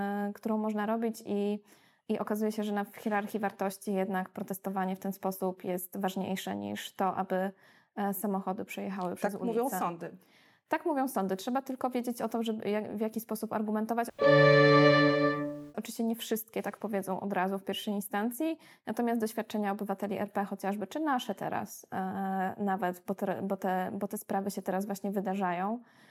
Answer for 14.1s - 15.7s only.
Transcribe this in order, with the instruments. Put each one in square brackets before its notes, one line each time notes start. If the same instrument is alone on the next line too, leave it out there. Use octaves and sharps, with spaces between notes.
[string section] D3 D5 [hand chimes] A4 C#5